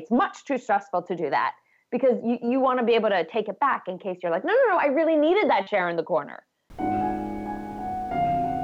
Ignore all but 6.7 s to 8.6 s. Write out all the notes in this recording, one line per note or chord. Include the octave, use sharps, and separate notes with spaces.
G#1 G#2 G#3 D4 F4 F#5
G#5
G#5
F#5
F2 D3 F#3 F5
F#5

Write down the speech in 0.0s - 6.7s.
It's much too stressful to do that because you, you want to be able to take it back in case you're like, no, no, no, I really needed that chair in the corner